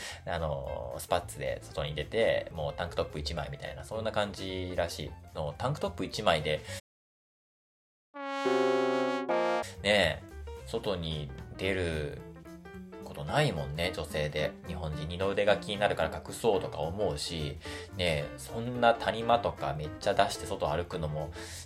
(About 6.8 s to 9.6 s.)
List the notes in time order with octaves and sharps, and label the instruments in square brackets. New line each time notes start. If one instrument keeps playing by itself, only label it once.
[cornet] C#4
[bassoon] C3 [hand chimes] C4 F#4 G4
[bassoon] F3 [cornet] A#3 [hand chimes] D#5 G#5 A5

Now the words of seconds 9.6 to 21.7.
ね、外に出ることないもんね、女性で。日本人二の腕が気になるから隠そうとか思うし、ねそんな谷間とかめっちゃ出して外歩くのも